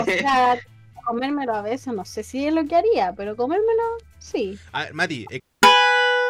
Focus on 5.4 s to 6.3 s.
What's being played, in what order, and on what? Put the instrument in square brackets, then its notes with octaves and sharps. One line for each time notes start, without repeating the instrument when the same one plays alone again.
[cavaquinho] B4 G#5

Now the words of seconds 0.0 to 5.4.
sea, comérmelo a veces, no sé si es lo que haría, pero comérmelo, sí. A ver, Mati, es